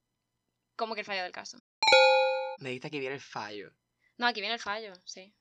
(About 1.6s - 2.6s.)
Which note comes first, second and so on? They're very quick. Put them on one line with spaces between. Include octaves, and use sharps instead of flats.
A5 G#5 C5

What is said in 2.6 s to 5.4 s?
Me dijiste que viene el fallo. No, aquí viene el fallo, sí.